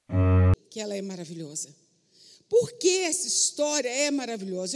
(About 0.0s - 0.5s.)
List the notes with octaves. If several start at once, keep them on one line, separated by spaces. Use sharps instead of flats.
F#2